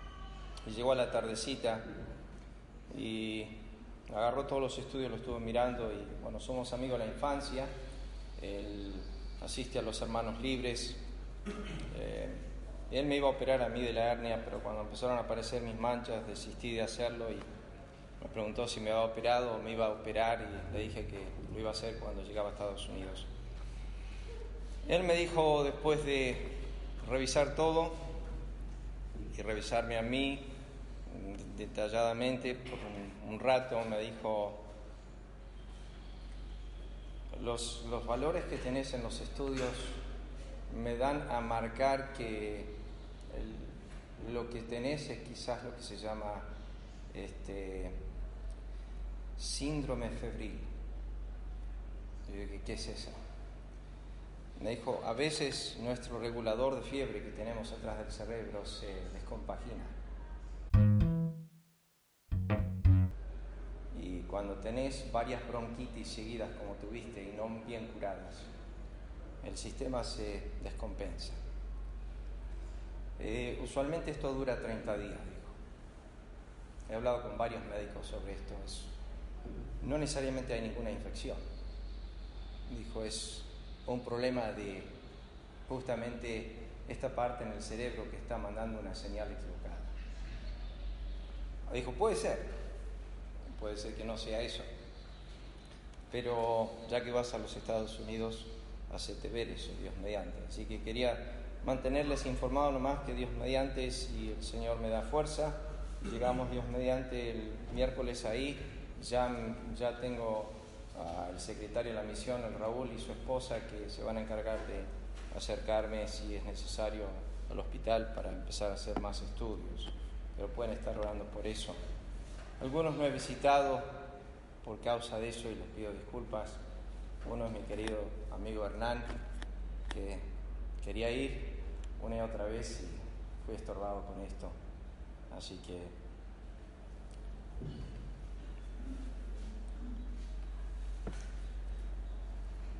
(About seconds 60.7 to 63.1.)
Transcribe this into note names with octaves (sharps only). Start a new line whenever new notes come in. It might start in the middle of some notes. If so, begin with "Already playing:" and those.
G#2
E3
F#2
G#2
F#2
F#2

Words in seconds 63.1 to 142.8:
y cuando tenés varias bronquitis seguidas como tuviste y no bien curadas, el sistema se descompensa. Eh, usualmente esto dura 30 días, dijo. He hablado con varios médicos sobre esto. Es, no necesariamente hay ninguna infección. Dijo, es un problema de justamente esta parte en el cerebro que está mandando una señal equivocada. Dijo, puede ser, puede ser que no sea eso. Pero ya que vas a los Estados Unidos, hacete ver eso, Dios mediante. Así que quería mantenerles informados nomás que Dios mediante, si el Señor me da fuerza, llegamos Dios mediante el miércoles ahí, ya, ya tengo al secretario de la misión, el Raúl y su esposa, que se van a encargar de acercarme si es necesario al hospital para empezar a hacer más estudios. Pero pueden estar orando por eso. Algunos no he visitado por causa de eso y les pido disculpas. Uno es mi querido amigo Hernán, que quería ir una y otra vez y fui estorbado con esto. Así que